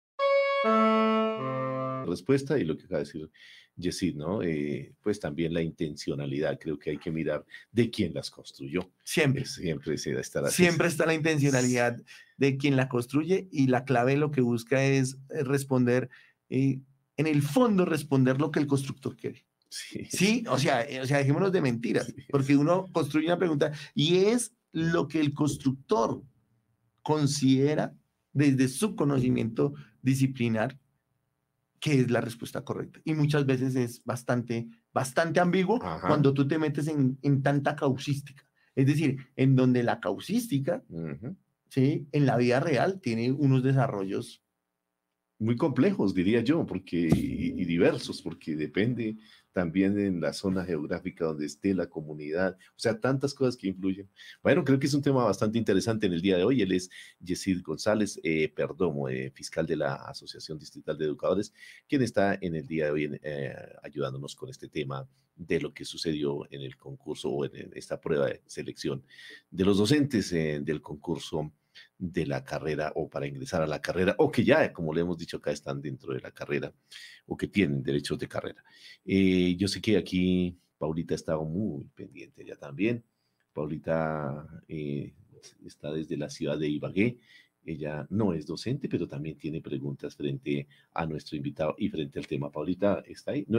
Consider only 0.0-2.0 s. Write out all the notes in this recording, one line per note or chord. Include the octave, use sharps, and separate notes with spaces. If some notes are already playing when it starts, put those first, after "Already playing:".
C#5
A3
C3